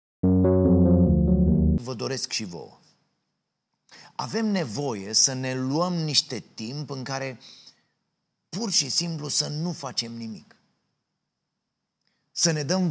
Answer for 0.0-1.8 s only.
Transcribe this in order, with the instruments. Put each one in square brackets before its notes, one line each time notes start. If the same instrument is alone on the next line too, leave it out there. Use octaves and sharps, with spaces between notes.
[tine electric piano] F#2
F#3
F2
F3
D2
F#3
D#2